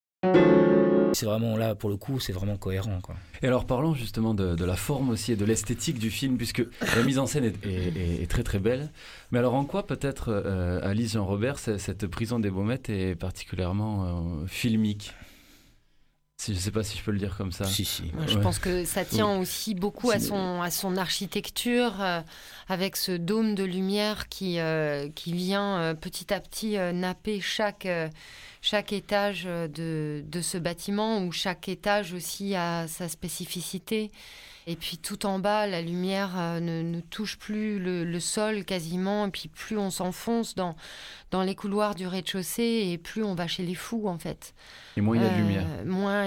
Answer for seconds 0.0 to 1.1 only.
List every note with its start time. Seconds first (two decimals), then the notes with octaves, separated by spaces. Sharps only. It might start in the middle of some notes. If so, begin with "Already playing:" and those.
0.23 F#3
0.34 D#3 F3 G#3 C#4 F#4 A4 C#5